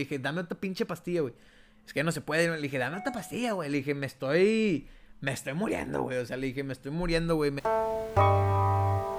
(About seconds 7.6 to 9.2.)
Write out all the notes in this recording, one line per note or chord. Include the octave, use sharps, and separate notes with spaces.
A3
G2 G3 D#5 C#6